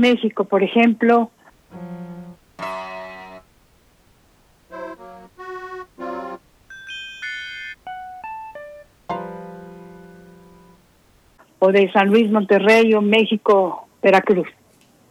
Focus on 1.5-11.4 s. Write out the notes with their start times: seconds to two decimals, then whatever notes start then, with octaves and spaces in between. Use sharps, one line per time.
1.70 F3 F#3
2.59 F#2 E5
4.71 F#3 E4 C5
4.97 F#3 A#3
5.38 F#4
5.99 F#3 G3 C4 F4
6.70 G6
6.87 G6 D#7 G7
7.22 F#6 A6 C7 C#7
7.87 F#5
8.24 A5
8.55 D5
9.09 F3 G3 F4 B4 F5 A#5